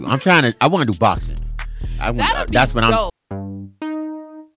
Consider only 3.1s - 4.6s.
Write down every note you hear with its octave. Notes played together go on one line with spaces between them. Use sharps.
G2
D#4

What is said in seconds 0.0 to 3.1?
you. I'm trying to. I want to do boxing. I, want that's what I'm.